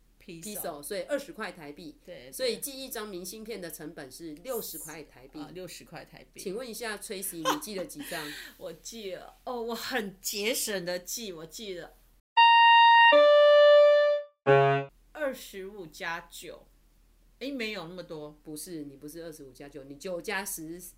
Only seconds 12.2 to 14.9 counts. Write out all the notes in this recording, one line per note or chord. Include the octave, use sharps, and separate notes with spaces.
A#5
D5
C#3